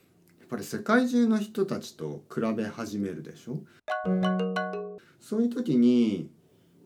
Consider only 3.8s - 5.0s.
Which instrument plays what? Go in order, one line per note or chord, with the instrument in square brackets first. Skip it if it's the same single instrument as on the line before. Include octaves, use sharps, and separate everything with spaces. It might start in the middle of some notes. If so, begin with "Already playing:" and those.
[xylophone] D#5 F#5 C#6 F#6
[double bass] F#3 [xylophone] A#4
[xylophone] D#5 F#5 C#6 F#6
A#4
D#5 F#5 C#6 F#6
G#4